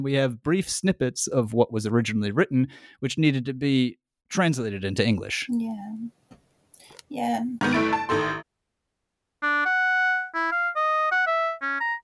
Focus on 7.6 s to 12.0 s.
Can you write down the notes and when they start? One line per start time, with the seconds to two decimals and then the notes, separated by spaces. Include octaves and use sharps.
7.61 G#2 D#3 B3
7.73 G1 A3 E4 A6 D7
7.93 A5
8.09 A1 D#3 A4 C6
9.42 D4
9.65 F#5
10.35 E4
10.52 F5
10.76 D#5
11.11 F#5
11.27 E5
11.62 C#4
11.81 A#5